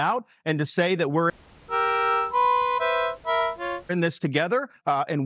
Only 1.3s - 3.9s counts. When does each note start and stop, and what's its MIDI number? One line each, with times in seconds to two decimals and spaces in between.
1.71 2.26 67
1.71 2.26 70
1.71 2.26 88
2.32 2.79 71
2.32 2.79 83
2.32 2.79 84
2.80 3.10 71
2.80 3.10 72
2.80 3.10 76
3.26 3.49 70
3.26 3.49 76
3.26 3.49 83
3.59 3.76 65
3.59 3.76 73